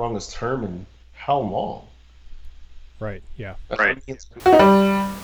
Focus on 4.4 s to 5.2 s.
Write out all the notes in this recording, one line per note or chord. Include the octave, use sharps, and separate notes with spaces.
F#4
D#4
G3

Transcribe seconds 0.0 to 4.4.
longest term in how long? Right. Yeah. Right. I